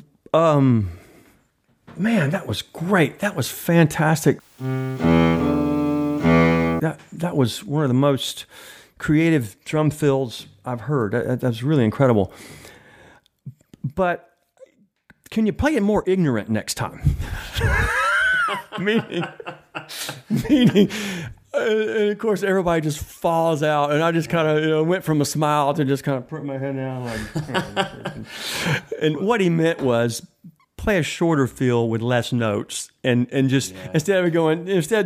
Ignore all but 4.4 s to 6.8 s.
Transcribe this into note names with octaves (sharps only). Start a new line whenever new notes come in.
C3
E2 E3
D3
E2 E3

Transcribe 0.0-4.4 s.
um, man, that was great. That was fantastic.